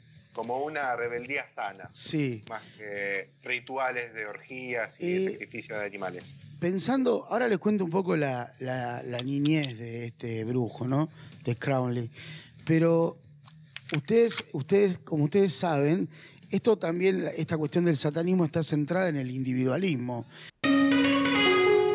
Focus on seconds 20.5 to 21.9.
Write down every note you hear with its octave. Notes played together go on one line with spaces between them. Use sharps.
C#4 D#5
B4
C#5
B4
G#4
F#4
G#4